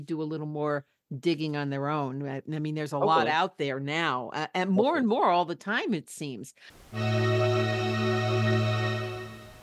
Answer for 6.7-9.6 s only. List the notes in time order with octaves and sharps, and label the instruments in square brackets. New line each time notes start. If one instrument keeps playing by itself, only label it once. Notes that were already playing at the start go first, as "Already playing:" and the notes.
[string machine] A2 F#4 D#5 E6 A#6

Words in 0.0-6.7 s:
do a little more digging on their own. I mean, there's a lot out there now, uh, and more and more all the time, it seems.